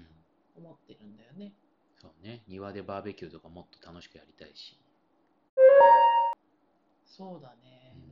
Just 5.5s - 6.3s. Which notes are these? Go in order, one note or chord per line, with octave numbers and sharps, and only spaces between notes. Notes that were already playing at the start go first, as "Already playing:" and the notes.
C5
C#5
A#5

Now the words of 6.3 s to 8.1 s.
そうだね、うん。